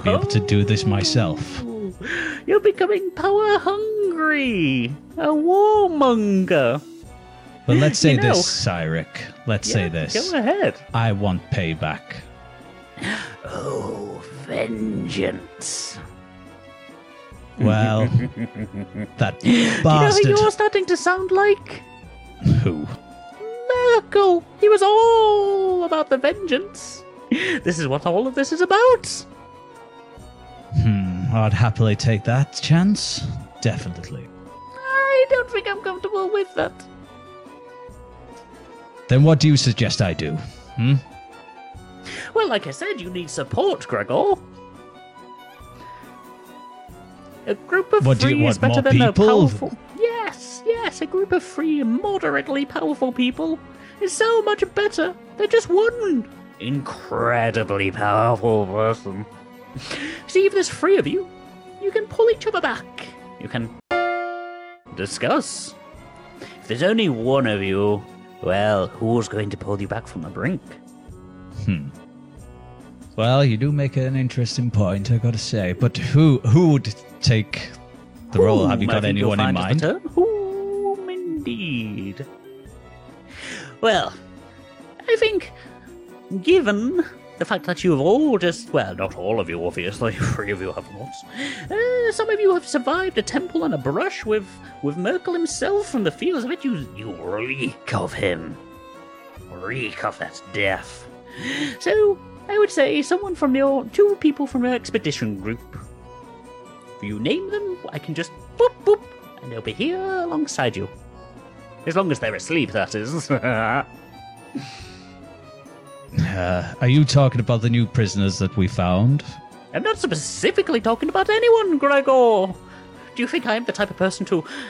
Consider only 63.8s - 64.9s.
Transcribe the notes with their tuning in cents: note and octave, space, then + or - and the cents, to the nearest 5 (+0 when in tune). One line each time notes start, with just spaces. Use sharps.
F4 +0 D5 +0 F5 +0